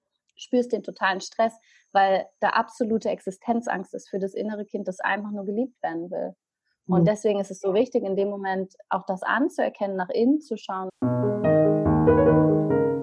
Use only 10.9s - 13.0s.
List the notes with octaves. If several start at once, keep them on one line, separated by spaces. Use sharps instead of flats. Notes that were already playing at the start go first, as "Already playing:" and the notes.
B2
G#3
D#3 D#5
G#3
D#2
D#2 B4
C#5
D#3 B4
G#3
C#3 A#4